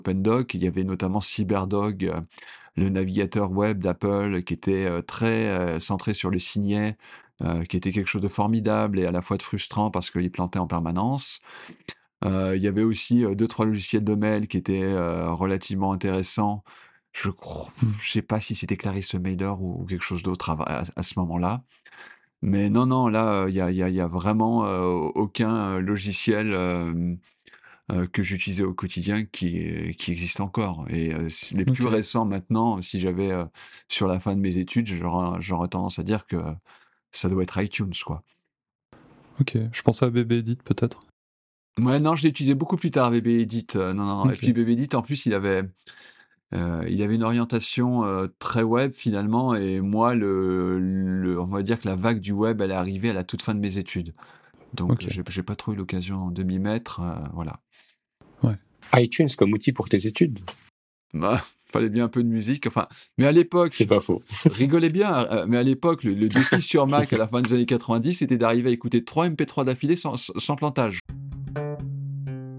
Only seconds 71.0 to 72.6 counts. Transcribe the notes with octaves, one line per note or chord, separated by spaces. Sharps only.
C#3
C#3
C#3
D3
C#3
C3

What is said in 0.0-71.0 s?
OpenDoc. Il y avait notamment CyberDog, euh, le navigateur web d'Apple, qui était très centré sur le signet, qui était quelque chose de formidable et à la fois de frustrant parce qu'il plantait en permanence. Euh, il y avait aussi deux trois logiciels de mail qui étaient relativement intéressants. Je je sais pas si c'était Clarisse Mailer ou, quelque chose d'autre à, à, ce moment-là. Mais non, non, là, il y a, y, a, vraiment aucun logiciel que j'utilisais au quotidien qui, qui existe encore. Et les plus récents maintenant, si j'avais sur la fin de mes études, j'aurais tendance à dire que ça doit être iTunes, quoi. Ok, je pensais à BB Edit peut-être. Ouais, non, je l'ai utilisé beaucoup plus tard, BB Edit. non, non. Et puis BB Edit, en plus, il avait, euh, il avait une orientation euh, très web finalement, et moi, le, le, on va dire que la vague du web, elle est arrivée à la toute fin de mes études. Donc, j'ai, j'ai pas trop eu l'occasion de m'y mettre, euh, voilà. Ouais. iTunes comme outil pour tes études. Bah, fallait bien un peu de musique. Enfin, mais à l'époque, c'est pas faux. rigolez bien. Mais à l'époque, le, défi sur Mac à la fin des années 90, c'était d'arriver à écouter 3 MP3 d'affilée sans, sans, plantage.